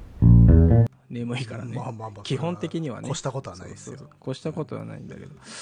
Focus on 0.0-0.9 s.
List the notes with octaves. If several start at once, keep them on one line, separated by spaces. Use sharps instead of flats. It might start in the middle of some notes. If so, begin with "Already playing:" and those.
A#1
E2
A#2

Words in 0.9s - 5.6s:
眠いからね。まあまあまあ基本的にはね。越したことはないですよそうそうそう越したことはないんだけど。